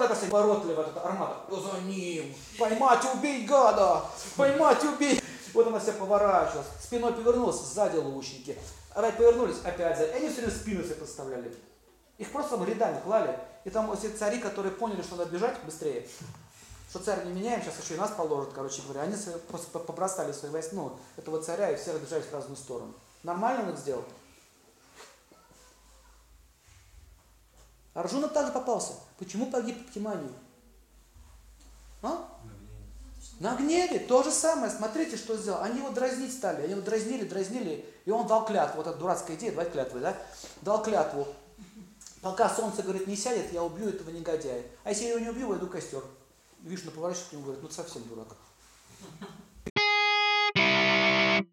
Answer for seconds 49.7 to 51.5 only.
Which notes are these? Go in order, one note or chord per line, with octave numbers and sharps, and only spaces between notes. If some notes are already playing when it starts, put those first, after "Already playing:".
G#4
G3 E4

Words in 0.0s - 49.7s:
это поворотливо, этот армата, за ним. Поймать, убей, гада! Поймать, убей! Вот она себя поворачивалась, спиной повернулась, сзади лучники. Опять повернулись, опять сзади. И они все время спину себе подставляли. Их просто там рядами клали. И там все цари, которые поняли, что надо бежать быстрее, что царь не меняем, сейчас еще и нас положат, короче говоря, они просто побросали свои войска, ну, этого царя, и все разбежались в разную сторону. Нормально он их сделал? Арджуна также попался. Почему погиб по Тиманию? А? На гневе. То же самое. Смотрите, что сделал. Они его дразнить стали. Они его дразнили, дразнили. И он дал клятву. Вот эта дурацкая идея, давать клятвы, да? Дал клятву. Пока солнце, говорит, не сядет, я убью этого негодяя. А если я его не убью, войду в костер. Вишна поворачивается к нему говорит, ну совсем дурак. И